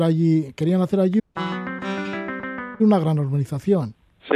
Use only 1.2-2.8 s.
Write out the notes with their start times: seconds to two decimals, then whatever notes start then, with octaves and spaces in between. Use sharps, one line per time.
1.36 E3 F#3
1.52 B3
1.67 C4
1.82 G3 C4
1.98 D4
2.13 E4
2.28 C4
2.43 C4
2.58 B3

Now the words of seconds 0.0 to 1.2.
allí, querían hacer allí